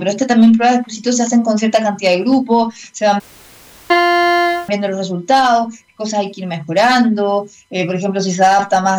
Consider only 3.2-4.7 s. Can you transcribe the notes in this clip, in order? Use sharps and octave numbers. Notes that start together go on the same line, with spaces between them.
F4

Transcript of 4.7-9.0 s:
viendo los resultados, cosas hay que ir mejorando, eh, por ejemplo, si se adapta más